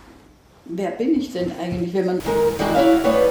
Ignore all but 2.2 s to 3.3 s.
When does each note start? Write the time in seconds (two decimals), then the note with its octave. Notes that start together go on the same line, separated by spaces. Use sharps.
2.25 D#3 G#3 A#4
2.59 D#3 G3 G#3 E4 F#4
2.75 E4 F#4 C#5 E5 F5
3.04 G3 A3 B3 C4 B4 C#5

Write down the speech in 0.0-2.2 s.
wer bin ich denn eigentlich, wenn man